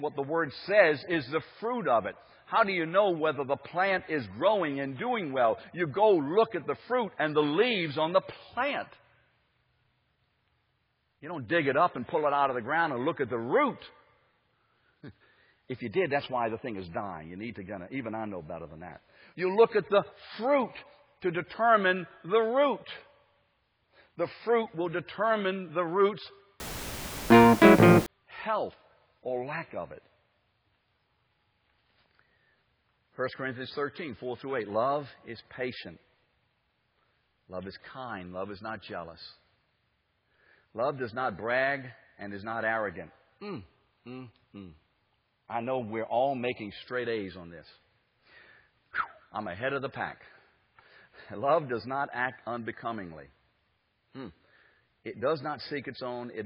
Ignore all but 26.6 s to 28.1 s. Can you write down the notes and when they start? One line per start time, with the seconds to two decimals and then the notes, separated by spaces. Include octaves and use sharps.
27.30 A#2 F4 A#4
27.62 F#3 G#3 E4
27.78 A1 F3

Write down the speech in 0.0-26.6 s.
what the word says is the fruit of it. How do you know whether the plant is growing and doing well? You go look at the fruit and the leaves on the plant. You don't dig it up and pull it out of the ground and look at the root. if you did, that's why the thing is dying. You need to get it. Even I know better than that. You look at the fruit to determine the root. The fruit will determine the root's